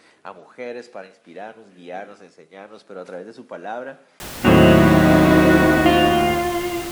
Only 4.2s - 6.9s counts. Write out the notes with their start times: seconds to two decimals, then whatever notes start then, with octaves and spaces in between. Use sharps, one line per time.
4.45 D#2 A2 F#3 C4 D#4 E4 F#4 C5
5.86 F4